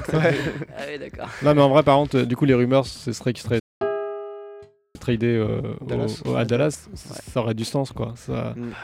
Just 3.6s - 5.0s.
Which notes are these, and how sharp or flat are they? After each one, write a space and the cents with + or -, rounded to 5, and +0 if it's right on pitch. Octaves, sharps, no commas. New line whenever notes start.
G#4 -35 E5 -30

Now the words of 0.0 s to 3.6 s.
ah d'accord. Non, mais en vrai, par contre, euh, du coup, les rumeurs, ce serait qu'il serait